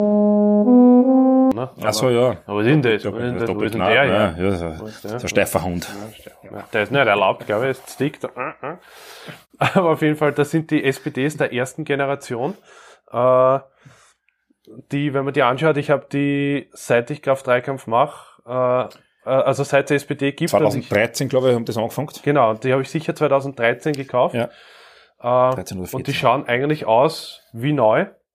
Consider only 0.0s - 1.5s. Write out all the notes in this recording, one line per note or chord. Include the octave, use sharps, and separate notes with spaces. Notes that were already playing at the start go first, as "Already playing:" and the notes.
Already playing: G#3
B3
C4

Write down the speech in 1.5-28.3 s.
ne? Ach so, ja. Aber was ist denn das? Was ist denn das? Wo ist denn der? ja. Ja. der? so ein steifer Hund. Ja, Der ist nicht erlaubt, glaube ich, ist Stick. da. äh, äh. Aber auf jeden Fall, das sind die SPDs der ersten Generation. Äh, die, wenn man die anschaut, ich habe die, seit ich Kraft-Dreikampf mache, äh, äh, also seit es SPD gibt, und ich, 2013, glaube ich, haben das angefangen. genau, die habe ich sicher 2013 gekauft. Ja. Äh, 13 oder 14. und die schauen eigentlich aus wie neu.